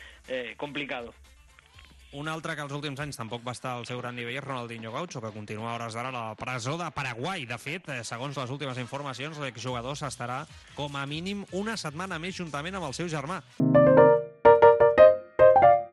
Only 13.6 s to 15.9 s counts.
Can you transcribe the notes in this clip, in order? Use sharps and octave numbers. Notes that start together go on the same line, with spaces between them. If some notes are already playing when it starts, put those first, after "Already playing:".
Already playing: C3 D#3 A#3
D5
C5
A#4 D5
A#4 D5
A#4 D5
A#4 D5
C5 D#5
C5 D#5
G5
D5 F5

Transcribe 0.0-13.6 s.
eh, complicado. Un altre que als últims anys tampoc va estar al seu gran nivell és Ronaldinho Gaucho, que continua a hores d'ara a la presó de Paraguai. De fet, eh, segons les últimes informacions, l'exjugador s'estarà com a mínim una setmana més juntament amb el seu germà.